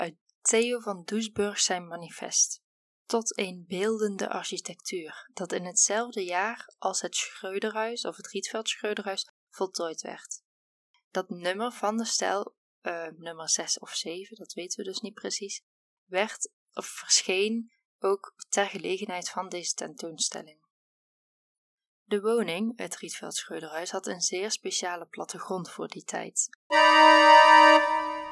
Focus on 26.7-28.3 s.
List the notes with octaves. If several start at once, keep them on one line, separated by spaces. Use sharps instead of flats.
D#4 D5 A#5 B5